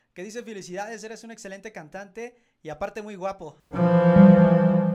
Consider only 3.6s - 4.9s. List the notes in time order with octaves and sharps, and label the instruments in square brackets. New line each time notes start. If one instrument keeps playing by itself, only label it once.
[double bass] E3 F3
[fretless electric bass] G3